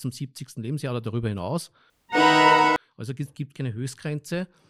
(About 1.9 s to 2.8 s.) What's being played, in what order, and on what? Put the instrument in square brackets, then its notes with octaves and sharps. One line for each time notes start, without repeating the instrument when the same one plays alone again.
[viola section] D#3 A#5 [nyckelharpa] D#4 B4 [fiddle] E5 B5 [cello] F#5